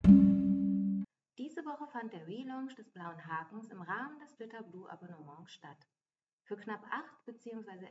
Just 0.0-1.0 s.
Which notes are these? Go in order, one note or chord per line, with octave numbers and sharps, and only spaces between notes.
G3 C#4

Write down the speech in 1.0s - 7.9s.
Diese Woche fand der Relaunch des blauen Hakens im Rahmen des Twitter Blue Abonnements statt. Für knapp 8 bzw.